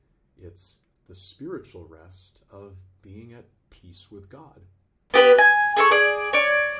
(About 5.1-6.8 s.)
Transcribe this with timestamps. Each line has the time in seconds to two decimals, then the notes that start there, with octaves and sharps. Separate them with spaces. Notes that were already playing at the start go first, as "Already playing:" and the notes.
5.14 B3 G4 B4
5.38 G#5
5.76 G#4 A4 C#6
5.91 G#4 D5
6.33 C#5 D5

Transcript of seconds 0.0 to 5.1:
It's the spiritual rest of being at peace with God.